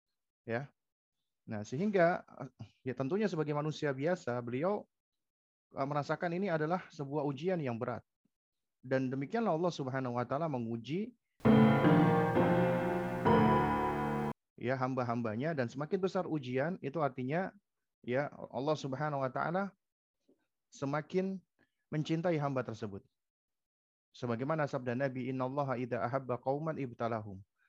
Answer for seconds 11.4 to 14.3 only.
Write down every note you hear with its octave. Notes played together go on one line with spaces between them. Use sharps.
A2 C#3 A3 B3 C4
A#2 D#3 F3
B1 F3 C4 A5
D2 A2 A#4 B5